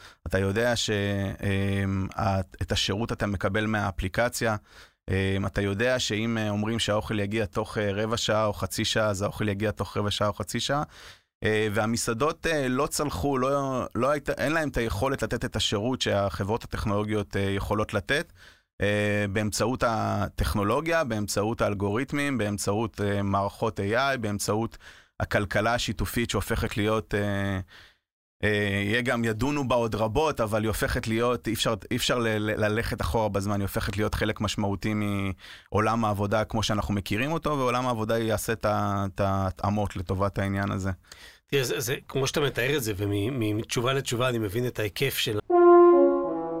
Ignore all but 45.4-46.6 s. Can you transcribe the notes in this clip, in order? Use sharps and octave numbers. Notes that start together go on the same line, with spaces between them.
F4
C#4
E3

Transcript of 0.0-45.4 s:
אתה יודע שאת השירות אתה מקבל מהאפליקציה. אה, אתה יודע שאם אה, אומרים שהאוכל יגיע תוך רבע שעה או חצי שעה, אז האוכל יגיע תוך רבע שעה או חצי שעה. והמסעדות לא צלחו, לא, לא היית, אין להם את היכולת לתת את השירות שהחברות הטכנולוגיות יכולות לתת. אה, באמצעות הטכנולוגיה, באמצעות האלגוריתמים, באמצעות אה, מערכות AI, באמצעות הכלכלה השיתופית שהופכת להיות, אה, יהיה גם ידונו בה עוד רבות, אבל היא הופכת להיות, אי אפשר, אי אפשר ללכת אחורה בזמן, היא הופכת להיות חלק משמעותי מעולם העבודה כמו שאנחנו מכירים אותו, ועולם העבודה יעשה את ההתאמות לטובת העניין הזה. תראה, זה, זה, כמו שאתה מתאר את זה, ומתשובה לתשובה אני מבין את ההיקף של